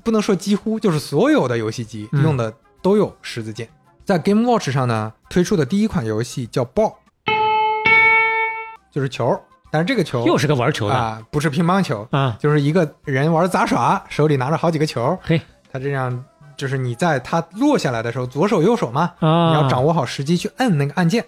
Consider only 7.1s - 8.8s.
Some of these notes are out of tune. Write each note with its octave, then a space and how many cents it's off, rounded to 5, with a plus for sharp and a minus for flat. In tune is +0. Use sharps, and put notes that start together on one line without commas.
A4 -25
A4 +25